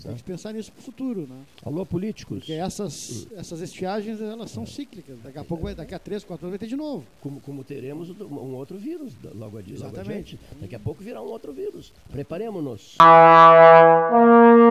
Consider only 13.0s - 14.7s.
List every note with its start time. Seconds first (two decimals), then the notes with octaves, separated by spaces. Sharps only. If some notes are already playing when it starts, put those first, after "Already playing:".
Already playing: E3
14.12 A#3